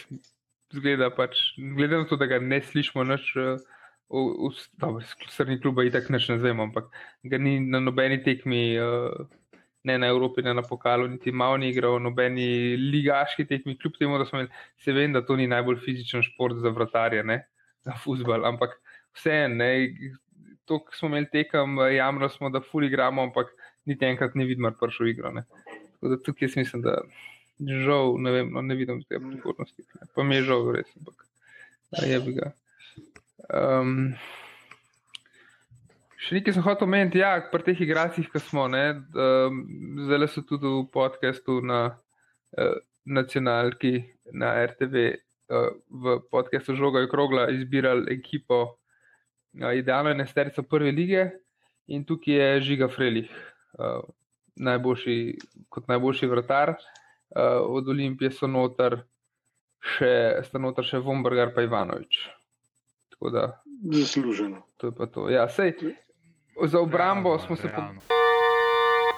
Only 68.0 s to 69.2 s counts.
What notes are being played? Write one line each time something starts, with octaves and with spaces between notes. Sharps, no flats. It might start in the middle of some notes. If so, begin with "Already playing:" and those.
A#4 F#5 A#5 C6 D6 A6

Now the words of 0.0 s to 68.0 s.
zgleda pač, glede na to, da ga ne slišimo, noč. V, v, srni kluba, in tako ne znamo, ampak ga ni na nobeni tekmi uh, ne na Evropi, ne na pokalu, niti malo ni igral, nobeni ligaški tekmi, kljub temu, da smo imeli, se vem, da to ni najbolj fizičen šport za vratarje, ne za futbal, ampak vseeno, to, kar smo imeli tekem, jamro smo, da fuli igramo, ampak niti enkrat ni vidno, pršo igro. Ne. Tako da tukaj jaz mislim, da žal, ne vem, no, ne vidim te prihodnosti. Ne. Pa mi je žal, res, ampak je bi ga. Um, Še nekaj sem hotel omeniti, ja, pri teh igracih, ki smo, ne, um, zdaj so tudi v podkastu na uh, nacionalki, na RTV, uh, v podkastu Žoga in Krogla izbirali ekipo, uh, idealno je nesterico prve lige in tukaj je Žiga Frelih, uh, najboljši, kot najboljši vratar. Uh, od Olimpije so noter še, sta noter še Vombergar pa Ivanovič. Zasluženo. To je pa to. Ja, sej, Za obrambo, realno, smo, se po,